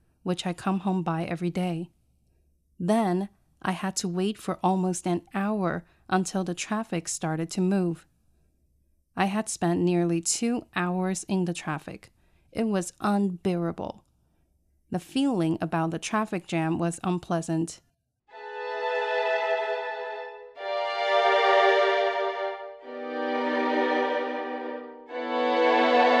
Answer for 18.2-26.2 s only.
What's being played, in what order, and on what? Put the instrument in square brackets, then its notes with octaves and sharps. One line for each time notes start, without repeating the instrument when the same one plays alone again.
[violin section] G#4 B4 E5 A5
G4 A#4 D5 F5
B3 D#4 G4 A#4 D5
B3 E4 A4 C#5 F#5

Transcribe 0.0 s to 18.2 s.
which I come home by every day. Then I had to wait for almost an hour until the traffic started to move. I had spent nearly two hours in the traffic. It was unbearable. The feeling about the traffic jam was unpleasant.